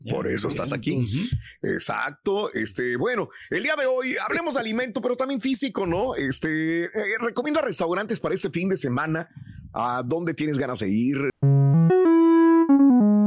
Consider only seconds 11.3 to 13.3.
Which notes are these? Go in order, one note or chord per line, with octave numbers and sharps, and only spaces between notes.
C#3
E3
F#4
E4
C#4
C#4
B3
G#3